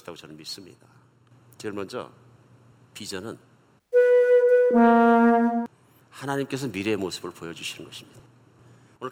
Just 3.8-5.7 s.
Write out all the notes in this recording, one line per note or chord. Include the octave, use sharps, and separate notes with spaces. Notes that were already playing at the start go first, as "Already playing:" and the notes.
B4
B4
A#3